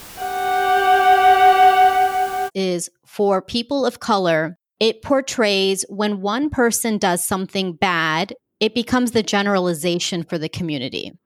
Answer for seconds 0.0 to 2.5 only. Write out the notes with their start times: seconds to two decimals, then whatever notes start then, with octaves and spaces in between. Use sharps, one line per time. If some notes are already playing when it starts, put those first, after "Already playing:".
0.23 G4 F#5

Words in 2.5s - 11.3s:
is for people of color, it portrays when one person does something bad, it becomes the generalization for the community.